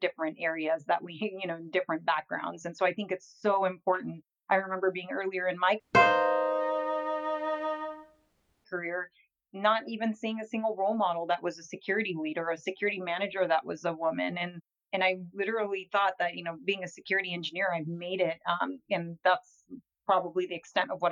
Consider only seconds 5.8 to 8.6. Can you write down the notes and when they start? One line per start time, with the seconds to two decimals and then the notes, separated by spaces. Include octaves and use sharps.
5.95 D#4 B4 C5 F5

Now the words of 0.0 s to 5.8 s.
different areas that we, you know, different backgrounds. And so I think it's so important. I remember being earlier in my